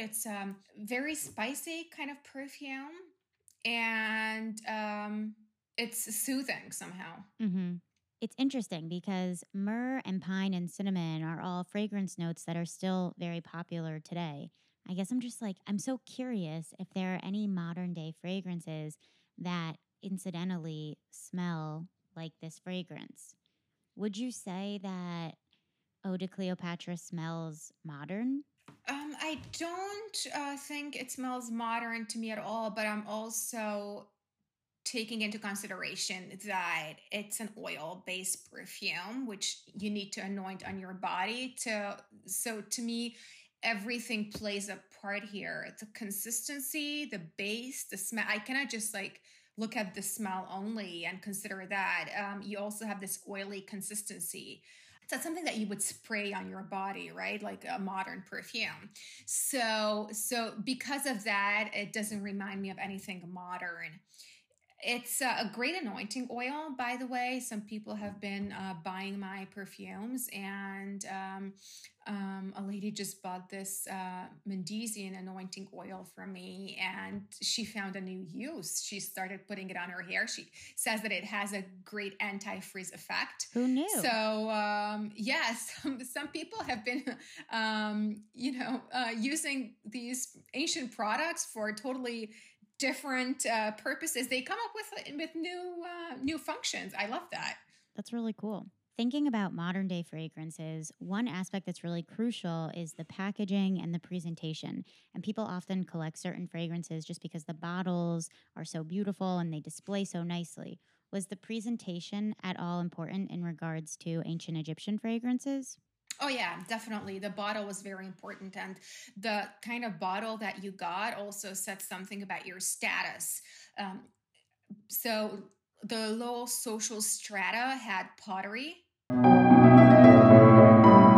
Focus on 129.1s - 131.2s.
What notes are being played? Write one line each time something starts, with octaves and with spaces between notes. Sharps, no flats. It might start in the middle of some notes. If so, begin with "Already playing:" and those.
Already playing: B2
F#3 G5
B2 G5
E5
B2 E5
D#5
A2 E5
A2
A2 D#5
G3 B5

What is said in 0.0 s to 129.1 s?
It's a um, very spicy kind of perfume and um, it's soothing somehow. Mm-hmm. It's interesting because myrrh and pine and cinnamon are all fragrance notes that are still very popular today. I guess I'm just like, I'm so curious if there are any modern day fragrances that incidentally smell like this fragrance. Would you say that Eau de Cleopatra smells modern? Um, I don't uh, think it smells modern to me at all, but I'm also taking into consideration that it's an oil based perfume which you need to anoint on your body to so to me everything plays a part here. The consistency the base the smell i cannot just like look at the smell only and consider that. Um, you also have this oily consistency that's something that you would spray on your body right? Like a modern perfume. So so because of that it doesn't remind me of anything modern it's a great anointing oil, by the way. Some people have been uh, buying my perfumes, and um, um, a lady just bought this uh, Mendesian anointing oil from me, and she found a new use. She started putting it on her hair. She says that it has a great anti-frizz effect. Who knew? So, um, yes, some, some people have been, um, you know, uh, using these ancient products for totally different uh, purposes. They come up with with new uh, new functions. I love that. That's really cool. Thinking about modern day fragrances, one aspect that's really crucial is the packaging and the presentation. And people often collect certain fragrances just because the bottles are so beautiful and they display so nicely. Was the presentation at all important in regards to ancient Egyptian fragrances? Oh yeah, definitely. The bottle was very important and the kind of bottle that you got also said something about your status. Um, so the low social strata had pottery